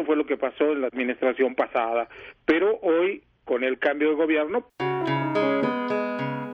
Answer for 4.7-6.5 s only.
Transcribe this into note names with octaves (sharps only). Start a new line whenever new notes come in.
C#3 F#4
E4
C#3
E4
D#4
G#3
C#4
G#3 B3
G#3
C#3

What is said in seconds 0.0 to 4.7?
fue lo que pasó en la administración pasada. Pero hoy con el cambio de gobierno,